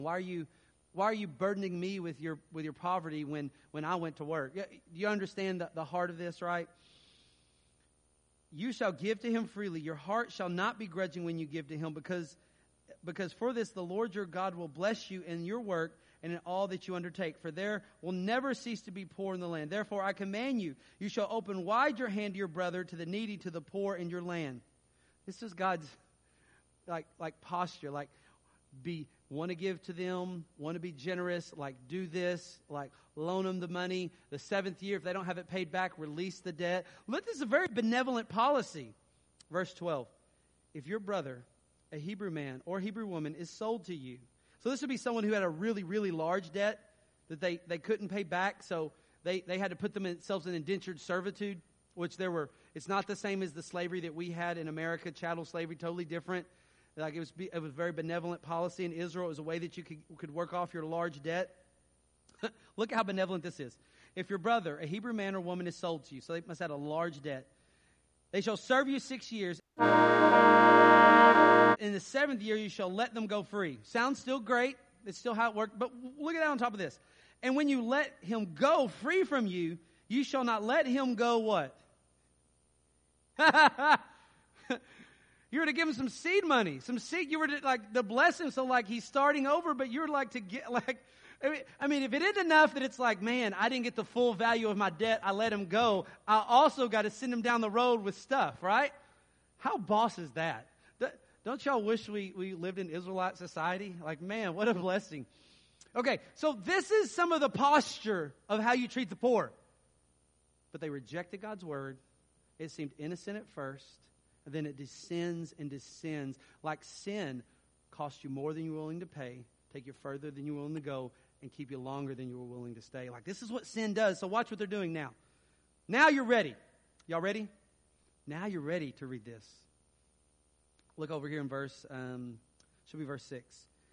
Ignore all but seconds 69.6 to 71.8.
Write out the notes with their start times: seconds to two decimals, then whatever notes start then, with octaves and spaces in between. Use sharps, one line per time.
69.79 A#2 G#3 A#3 D#4
70.32 A#3
71.34 A#3